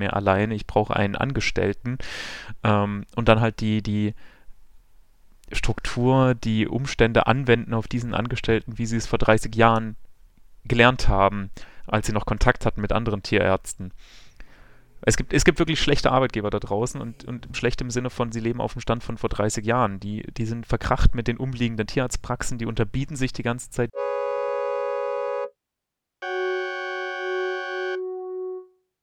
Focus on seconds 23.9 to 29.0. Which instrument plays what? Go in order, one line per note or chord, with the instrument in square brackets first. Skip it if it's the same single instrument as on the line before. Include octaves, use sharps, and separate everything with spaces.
[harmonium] G#4 B4 C#5
[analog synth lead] F#4 [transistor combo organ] C#5 F#5 G5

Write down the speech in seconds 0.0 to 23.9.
mehr alleine, ich brauche einen Angestellten. Ähm, und dann halt die, die Struktur, die Umstände anwenden auf diesen Angestellten, wie sie es vor 30 Jahren gelernt haben, als sie noch Kontakt hatten mit anderen Tierärzten. Es gibt, es gibt wirklich schlechte Arbeitgeber da draußen und, und schlecht im Sinne von, sie leben auf dem Stand von vor 30 Jahren. Die, die sind verkracht mit den umliegenden Tierarztpraxen, die unterbieten sich die ganze Zeit,